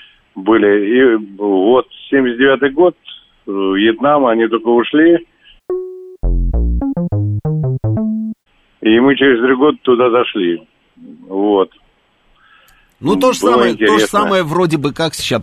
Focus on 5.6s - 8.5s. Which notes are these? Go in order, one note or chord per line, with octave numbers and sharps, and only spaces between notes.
F#4
F1
A#1
C#4
F3
G#2
D#3
C3
A2
A3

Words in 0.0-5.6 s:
были. И вот 79-й год, э, Вьетнам, они только ушли,